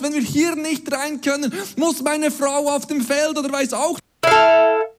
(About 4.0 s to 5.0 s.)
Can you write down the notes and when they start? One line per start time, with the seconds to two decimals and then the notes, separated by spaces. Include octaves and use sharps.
4.23 E4
4.27 F5
4.31 A4